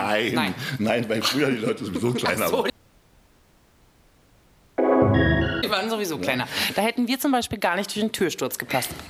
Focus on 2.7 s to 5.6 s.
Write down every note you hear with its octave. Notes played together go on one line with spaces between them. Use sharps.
C4 E4 F#4 G#4 B4 C#5
G#2 C3
D#2 E4 A#5 G#6
F6 F#6